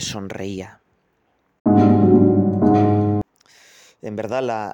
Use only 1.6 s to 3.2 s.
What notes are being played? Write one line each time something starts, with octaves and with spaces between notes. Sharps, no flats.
G#2 G#3
G3
G3
F#3
G3
G#2 G#3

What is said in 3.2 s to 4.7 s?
En verdad la,